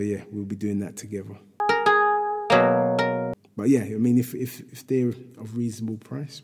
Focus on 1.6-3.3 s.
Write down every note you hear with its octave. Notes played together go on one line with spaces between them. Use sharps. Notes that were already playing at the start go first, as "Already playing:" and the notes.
Already playing: G#4
A#4
G#4
B2 F#3 A#3
A#4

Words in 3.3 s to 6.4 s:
But yeah, I mean, if if, if they're of reasonable price,